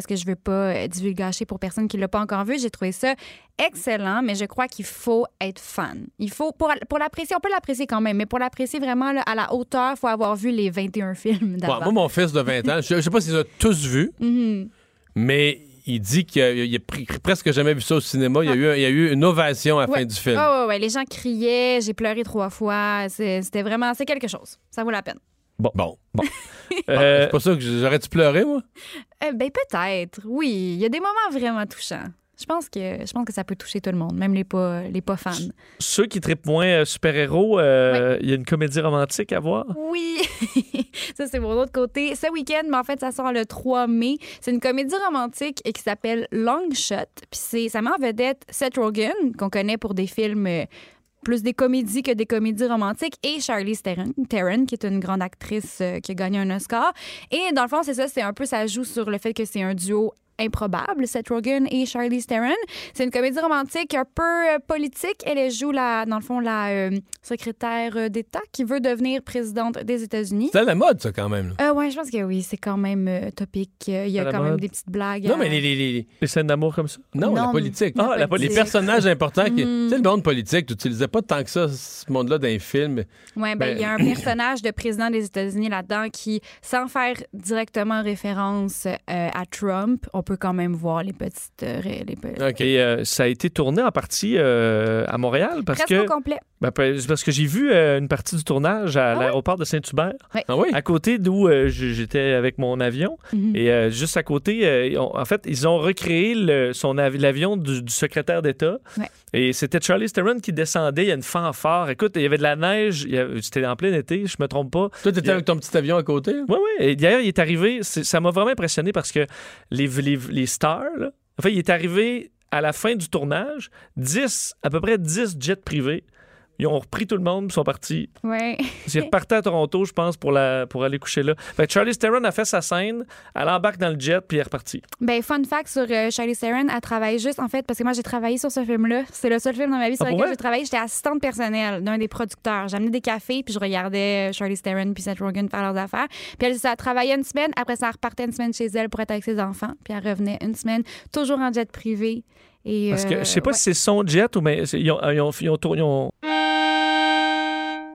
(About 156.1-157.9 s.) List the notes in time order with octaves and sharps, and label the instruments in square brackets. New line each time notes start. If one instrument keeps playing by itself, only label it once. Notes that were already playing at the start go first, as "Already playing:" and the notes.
[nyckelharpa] D#4 G5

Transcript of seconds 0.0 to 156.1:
que je veux pas euh, divulgacher pour personne qui l'a pas encore vu. J'ai trouvé ça excellent, mais je crois qu'il faut être fan. Il faut pour, pour l'apprécier, on peut l'apprécier quand même, mais pour l'apprécier vraiment là, à la hauteur, faut avoir vu les 21 films Ouais, d'avant. moi, mon fils de 20 ans, je, je sais pas s'ils ont tous vu, Mhm. mais il dit qu'il a, il a pr- presque jamais vu ça au cinéma. Il y a eu, il y a eu une ovation à la Ouais. fin du film. Ah ouais, ouais, les gens criaient, j'ai pleuré trois fois. C'est- C'était vraiment, c'est quelque chose. Ça vaut la peine. Bon. Bon. bon. Euh, c'est pas ça que j'aurais-tu pleuré, moi? Euh, ben peut-être, oui. Il y a des moments vraiment touchants. Je pense que je pense que ça peut toucher tout le monde, même les pas les pas fans. Ceux qui trippent moins euh, super-héros, euh, il y a une comédie romantique à voir? Oui, ça c'est mon autre côté. Ce week-end, mais en fait, ça sort le 3 mai. C'est une comédie romantique et qui s'appelle Long Shot. Puis c'est ça met en vedette Seth Rogen qu'on connaît pour des films euh, plus des comédies que des comédies romantiques, et Charlize Theron, Theron qui est une grande actrice euh, qui a gagné un Oscar. Et dans le fond, c'est ça, c'est un peu, ça joue sur le fait que c'est un duo improbable, Seth Rogen et Charlize Theron. C'est une comédie romantique un peu euh, politique. Elle joue, la, dans le fond, la euh, secrétaire euh, d'État qui veut devenir présidente des États-Unis. C'est à la mode, ça, quand même. Euh, ouais, je pense que oui, c'est quand même euh, topique. Il y a quand même des petites blagues. Non, à- mais les, les, les- Les scènes d'amour comme ça? Non, la Non, politique. la Ah, la politique. Les personnages importants. Qui... Mm. Tu sais, le monde politique, tu n'utilisais pas tant que ça, ce monde-là, dans les films. Ouais, ben, il y a un personnage de président des États-Unis là-dedans qui, sans faire directement référence euh, à Trump, on peut quand même voir les petites. euh, les pe- Et euh, ça a été tourné en partie euh, à Montréal parce Presque que. au complet. Ben, parce parce que j'ai vu euh, une partie du tournage à Ah l'aéroport de Saint-Hubert. Ah oui? À côté d'où euh, j'étais avec mon avion. Mhm. Et euh, juste à côté, euh, en fait, ils ont recréé le- son av- l'avion du, du secrétaire d'État. Et c'était Charlie Theron qui descendait. Il y a une fanfare. Écoute, il y avait de la neige. C'était en plein été, je me trompe pas. Toi, t'étais a- avec ton petit avion à côté? oui, oui. Et d'ailleurs, il est arrivé, ça m'a vraiment impressionné parce que les, les, les stars, là, en fait, il est arrivé à la fin du tournage, 10, à peu près 10 jets privés. Ils ont repris tout le monde, ils sont partis. Ouais. Ils repartaient à Toronto, je pense, pour, la, pour aller coucher là. Fait que Charlie Theron a fait sa scène, elle embarque dans le jet, puis elle est repartie. Ben, fun fact sur euh, Charlie Theron, elle travaille juste, en fait, parce que moi, j'ai travaillé sur ce film-là. C'est le seul film dans ma vie sur Ah, pour lequel j'ai travaillé. J'étais assistante personnelle d'un des producteurs. J'amenais des cafés, puis je regardais euh, Charlie Theron puis Seth Rogen faire leurs affaires. Puis elle, ça travaillait une semaine. Après ça, elle repartait une semaine chez elle pour être avec ses enfants. Puis elle revenait une semaine, toujours en jet privé. Et, Parce que euh, je sais pas ouais. si c'est son jet ou mais ils ont, ils ont- ils ont tourné- ils ont-